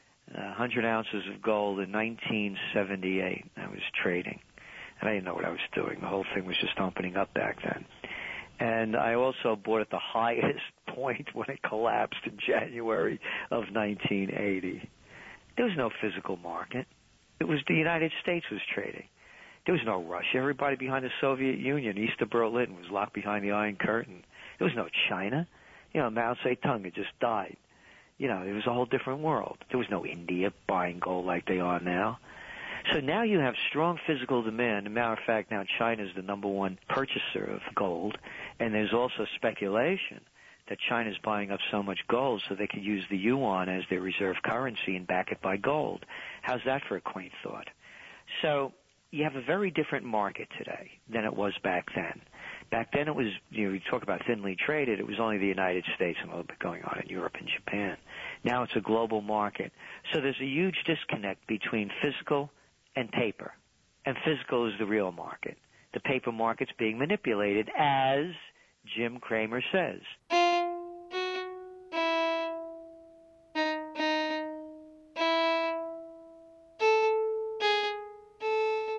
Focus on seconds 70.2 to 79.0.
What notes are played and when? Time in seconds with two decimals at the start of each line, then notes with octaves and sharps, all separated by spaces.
70.31 F4
71.12 F#4
71.93 E4
73.56 D#4
73.96 D#4
75.17 E4
76.80 A4
77.61 G#4
78.42 A4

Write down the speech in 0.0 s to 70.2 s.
uh, 100 ounces of gold in 1978. I was trading. And I didn't know what I was doing. The whole thing was just opening up back then. And I also bought at the highest point when it collapsed in January of 1980. There was no physical market. It was the United States was trading. There was no Russia. Everybody behind the Soviet Union, east of Berlin, was locked behind the Iron Curtain. There was no China. You know, Mao Zedong had just died. You know, it was a whole different world. There was no India buying gold like they are now. So now you have strong physical demand. As a matter of fact, now China is the number one purchaser of gold, and there's also speculation that China is buying up so much gold so they could use the yuan as their reserve currency and back it by gold. How's that for a quaint thought? So you have a very different market today than it was back then. Back then it was, you know, you talk about thinly traded, it was only the United States and a little bit going on in Europe and Japan. Now it's a global market. So there's a huge disconnect between physical and paper. And physical is the real market. The paper market's being manipulated as Jim Cramer says.